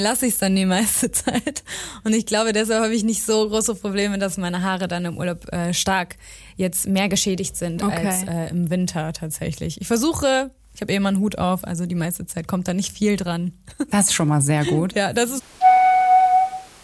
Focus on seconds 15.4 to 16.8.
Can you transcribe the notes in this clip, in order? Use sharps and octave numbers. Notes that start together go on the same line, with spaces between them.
F#5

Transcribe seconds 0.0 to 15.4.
lasse ich es dann die meiste Zeit. Und ich glaube, deshalb habe ich nicht so große Probleme, dass meine Haare dann im Urlaub äh, stark jetzt mehr geschädigt sind okay. als äh, im Winter tatsächlich. Ich versuche ich habe eh immer einen Hut auf, also die meiste Zeit kommt da nicht viel dran. Das ist schon mal sehr gut. ja, das ist